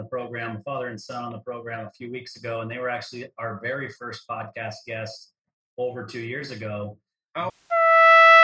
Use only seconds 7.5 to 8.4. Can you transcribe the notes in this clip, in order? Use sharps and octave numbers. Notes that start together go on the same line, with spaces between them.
E5